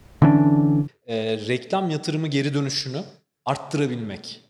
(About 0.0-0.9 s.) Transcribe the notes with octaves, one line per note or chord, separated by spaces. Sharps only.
D3 E3 C#4 D4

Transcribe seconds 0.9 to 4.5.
e, reklam yatırımı geri dönüşünü arttırabilmek.